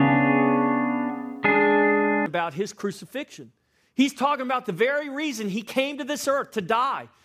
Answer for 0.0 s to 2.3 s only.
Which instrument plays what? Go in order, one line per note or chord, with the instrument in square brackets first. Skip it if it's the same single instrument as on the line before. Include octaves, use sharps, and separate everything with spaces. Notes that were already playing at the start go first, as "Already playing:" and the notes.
Already playing: [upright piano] C#3 [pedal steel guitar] B3 D4 G#4 C#5
[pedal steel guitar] G#3 D4 G#4